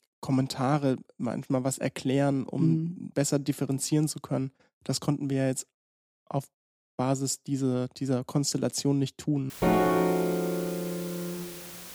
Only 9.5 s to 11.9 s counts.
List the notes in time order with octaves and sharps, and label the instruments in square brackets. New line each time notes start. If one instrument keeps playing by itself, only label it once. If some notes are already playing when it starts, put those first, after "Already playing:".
[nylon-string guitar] F3 A3 C#4 D#4 F#4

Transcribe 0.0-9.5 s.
Kommentare, manchmal was erklären, um mhm. besser differenzieren zu können. Das konnten wir ja jetzt auf Basis dieser, dieser Konstellation nicht tun.